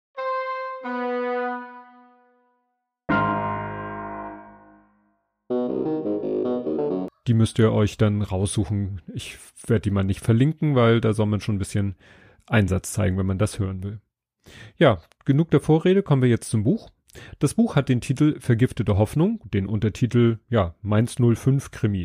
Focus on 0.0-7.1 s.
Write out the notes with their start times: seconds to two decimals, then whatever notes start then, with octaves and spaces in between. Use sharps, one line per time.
0.17 C5
0.84 B3
3.09 G#1 G#2 C6 F6
5.50 B2
5.68 C2
5.85 D#3
6.05 G#2
6.22 G#1
6.44 B2
6.65 D#2
6.78 D3
6.90 F#2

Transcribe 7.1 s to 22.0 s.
die müsst ihr euch dann raussuchen. Ich werde die mal nicht verlinken, weil da soll man schon ein bisschen Einsatz zeigen, wenn man das hören will. Ja, genug der Vorrede, kommen wir jetzt zum Buch. Das Buch hat den Titel Vergiftete Hoffnung, den Untertitel, ja, Mainz 05 Krimi.